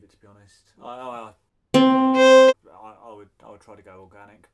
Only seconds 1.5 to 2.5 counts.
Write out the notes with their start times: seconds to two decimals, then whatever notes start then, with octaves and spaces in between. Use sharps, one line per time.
1.74 C4
2.16 C5